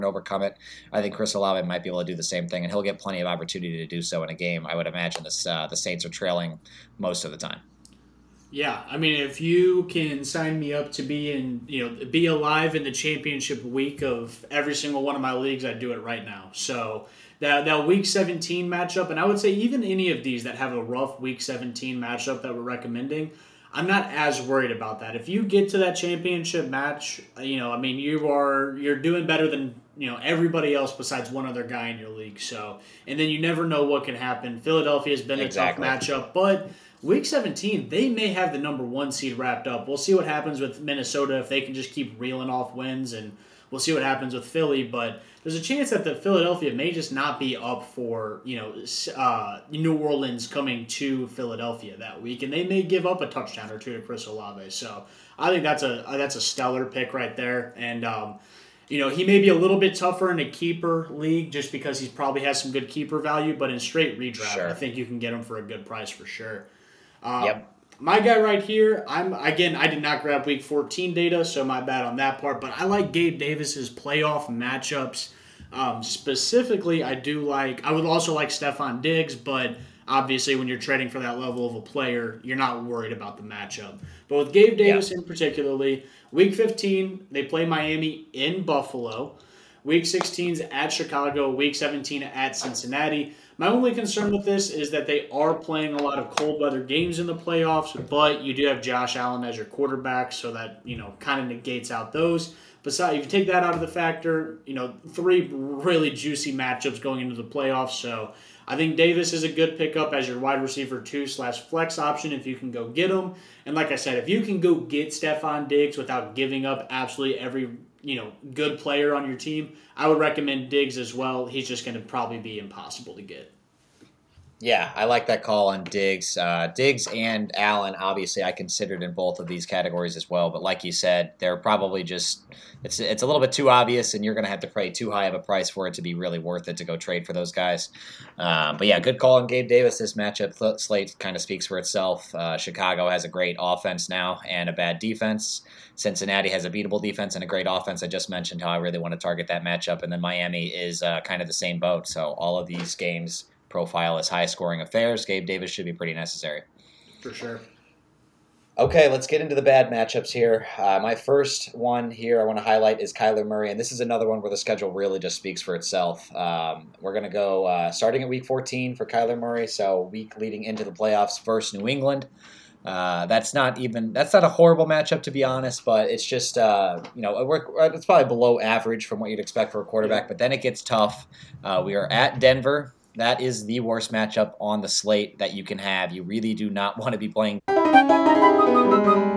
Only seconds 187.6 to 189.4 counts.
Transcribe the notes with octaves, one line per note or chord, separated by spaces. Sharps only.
G4
E4
D#4
C#4 G5
E4 G#5
D#4 A#5
G#4
G4 B5
D#6
B3
D#6
G3
G#3 E6
G3 D#6
G#3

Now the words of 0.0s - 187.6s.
overcome it. I think Chris Olave might be able to do the same thing, and he'll get plenty of opportunity to do so in a game. I would imagine this uh, the Saints are trailing most of the time. Yeah, I mean, if you can sign me up to be in, you know, be alive in the championship week of every single one of my leagues, I'd do it right now. So that that week 17 matchup, and I would say even any of these that have a rough week 17 matchup that we're recommending, I'm not as worried about that. If you get to that championship match, you know, I mean, you are you're doing better than you know everybody else besides one other guy in your league. So, and then you never know what can happen. Philadelphia has been a Exactly. tough matchup, but week 17 they may have the number one seed wrapped up. We'll see what happens with Minnesota if they can just keep reeling off wins and. We'll see what happens with Philly, but there's a chance that the Philadelphia may just not be up for you know uh, New Orleans coming to Philadelphia that week, and they may give up a touchdown or two to Chris Olave. So I think that's a that's a stellar pick right there, and um, you know he may be a little bit tougher in a keeper league just because he probably has some good keeper value, but in straight redraft, sure. I think you can get him for a good price for sure. Um, yep my guy right here, I'm again, I did not grab week 14 data, so my bad on that part, but I like Gabe Davis's playoff matchups. Um, specifically, I do like, I would also like Stefon Diggs, but obviously when you're trading for that level of a player, you're not worried about the matchup. But with Gabe Davis yeah. in particularly, week 15, they play Miami in Buffalo. Week 16 is at Chicago, week 17 at Cincinnati. My only concern with this is that they are playing a lot of cold weather games in the playoffs, but you do have Josh Allen as your quarterback, so that you know kind of negates out those. Besides, if you take that out of the factor, you know three really juicy matchups going into the playoffs. So I think Davis is a good pickup as your wide receiver two slash flex option if you can go get him. And like I said, if you can go get Stefon Diggs without giving up absolutely every you know good player on your team, I would recommend Diggs as well. He's just going to probably be impossible to get. Yeah, I like that call on Diggs. Uh, Diggs and Allen, obviously, I considered in both of these categories as well. But like you said, they're probably just it's it's a little bit too obvious, and you're going to have to pay too high of a price for it to be really worth it to go trade for those guys. Uh, but yeah, good call on Gabe Davis. This matchup slate kind of speaks for itself. Uh, Chicago has a great offense now and a bad defense. Cincinnati has a beatable defense and a great offense. I just mentioned how I really want to target that matchup, and then Miami is uh, kind of the same boat. So all of these games profile as high scoring affairs. Gabe Davis should be pretty necessary. For sure. Okay, let's get into the bad matchups here. Uh, my first one here I want to highlight is Kyler Murray, and this is another one where the schedule really just speaks for itself. Um, we're going to go uh, starting at week 14 for Kyler Murray, so week leading into the playoffs versus New England. Uh, that's not even that's not a horrible matchup to be honest, but it's just uh, you know it's probably below average from what you'd expect for a quarterback. But then it gets tough. Uh, we are at Denver that is the worst matchup on the slate that you can have. You really do not want to be playing